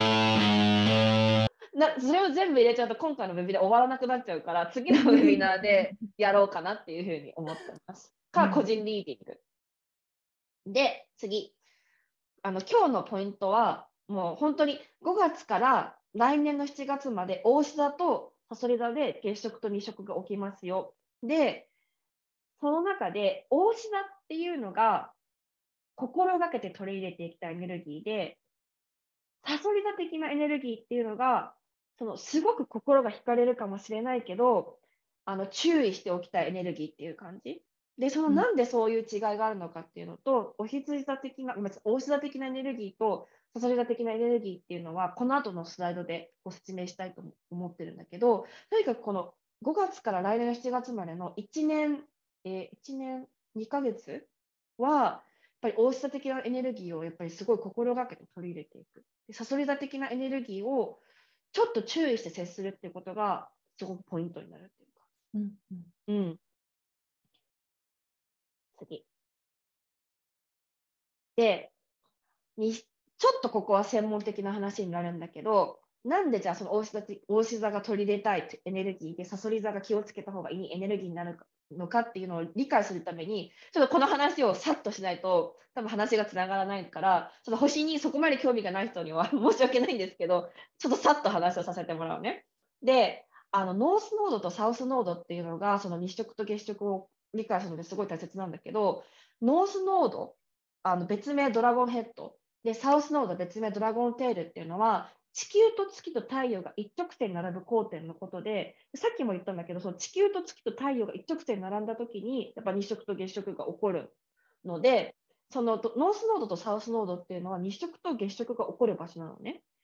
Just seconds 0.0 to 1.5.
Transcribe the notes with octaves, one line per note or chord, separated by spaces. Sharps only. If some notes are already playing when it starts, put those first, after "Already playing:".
Already playing: A2
G#2
A2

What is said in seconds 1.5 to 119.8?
な、それを全部入れちゃうと今回のウェビナー終わらなくなっちゃうから、次のウェビナーでやろうかなっていうふうに思ってます。か、個人リーディング。で、次。あの、今日のポイントは、もう本当に5月から来年の7月まで、大志座とさそり座で月食と日食が起きますよ。で、その中で、大志座っていうのが、心がけて取り入れていきたいエネルギーで、さそり座的なエネルギーっていうのが、そのすごく心が惹かれるかもしれないけど、あの注意しておきたいエネルギーっていう感じ。で、そのなんでそういう違いがあるのかっていうのと、お羊座的な、お牛座的なエネルギーと、さそり座的なエネルギーっていうのは、この後のスライドでご説明したいと思ってるんだけど、とにかくこの 5月から来年の7月までの1年、えー、1年2ヶ月 は、ぱり大牛座的なエネルギーをやっぱりすごい心がけて取り入れていく。でさそり座的なエネルギーをちょっと注意して接するっていうことがすごくポイントになるっていうか。うん、うん、うん次。で、にちょっとここは専門的な話になるんだけど、なんでじゃあその大志大志座が取り入れたいエネルギーで、さそり座が気をつけた方がいいエネルギーになるのかっていうのを理解するために、ちょっとこの話をさっとしないと、多分話がつながらないから、ちょっと星にそこまで興味がない人には 申し訳ないんですけど、ちょっとさっと話をさせてもらうね。で、あのノースノードとサウスノードっていうのが、その日食と月食を理解するのですごい大切なんだけど、ノースノード、あの別名ドラゴンヘッド、で、サウスノード別名ドラゴンテールっていうのは、地球と月と太陽が一直線並ぶ交点のことで、さっきも言ったんだけど、その地球と月と太陽が一直線並んだときに、やっぱ日食と月食が起こるので、そのノースノードとサウスノードっていうのは日食と月食が起こる場所なのね。